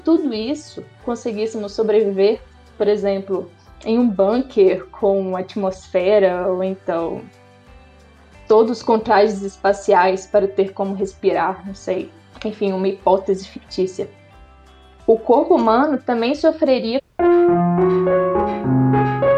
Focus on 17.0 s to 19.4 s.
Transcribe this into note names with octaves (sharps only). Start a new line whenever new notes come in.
F4
F3
F#4
C#5
G#3
C3
G#4
C#5